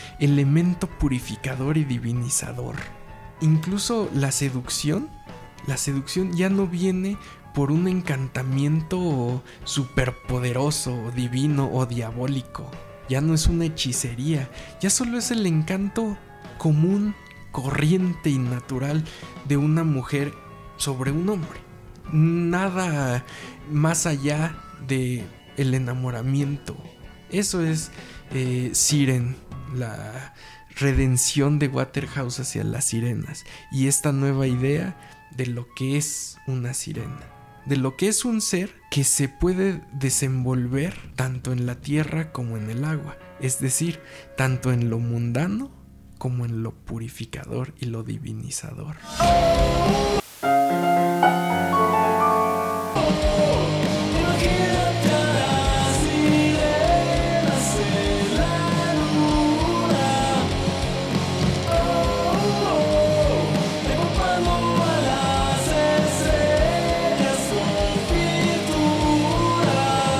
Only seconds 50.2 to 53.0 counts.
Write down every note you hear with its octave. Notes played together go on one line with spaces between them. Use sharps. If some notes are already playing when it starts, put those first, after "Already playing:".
C#3 F5
F3
F5
F3
F3 F#5
F#2
A3 C#6
B5
A5
A3 G#5
D6
A3 C#6